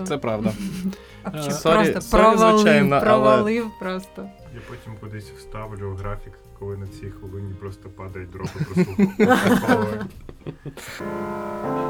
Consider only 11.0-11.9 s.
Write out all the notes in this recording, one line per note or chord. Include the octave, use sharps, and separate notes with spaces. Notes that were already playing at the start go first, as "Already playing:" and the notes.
Already playing: G2 D3 F3 G#3
D3 F3 A3 C4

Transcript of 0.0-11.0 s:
Це правда. А Е, sorry- просто провалив, звичайно, але- провалив просто. Я потім кудись вставлю графік, коли на цій хвилині просто падають дропи прослуховування.